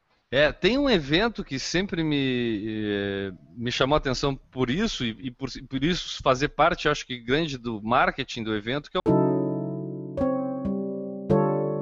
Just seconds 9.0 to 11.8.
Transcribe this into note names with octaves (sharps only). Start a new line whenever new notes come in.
C#3 F#3 D#4 E4 A4
C4 C#5
G3
D3 G3 F4 A4 C#5